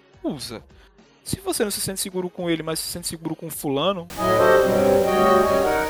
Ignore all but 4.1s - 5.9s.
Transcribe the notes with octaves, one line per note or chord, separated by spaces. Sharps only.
A2 F#3 E4 D#5 G#5
D4 F#4 G4 A4 C5 D#5
G2 B2 F#3 G3 C4
D2 G3 F#4 C#5 D#5 G5
F#2 G3 C#5 G#5
D#4 A#4 F#5